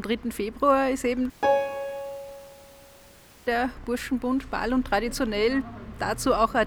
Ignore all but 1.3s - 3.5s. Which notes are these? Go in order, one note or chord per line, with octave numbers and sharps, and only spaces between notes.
C#5 G#5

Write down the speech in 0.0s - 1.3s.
3. Februar ist eben